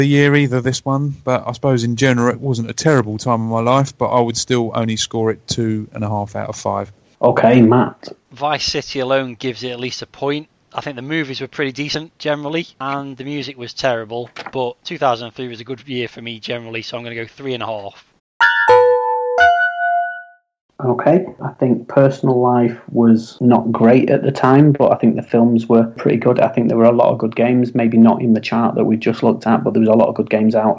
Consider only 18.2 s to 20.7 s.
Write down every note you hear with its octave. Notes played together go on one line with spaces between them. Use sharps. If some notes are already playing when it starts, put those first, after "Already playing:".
A#5 F6 F#6 G#6 A6
B4 A5
F5 F#6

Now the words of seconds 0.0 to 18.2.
year either, this one. But I suppose in general, it wasn't a terrible time in my life, but I would still only score it two and a half out of five. Okay, Matt. Vice City alone gives it at least a point. I think the movies were pretty decent generally, and the music was terrible. But 2003 was a good year for me generally, so I'm going to go three and a half.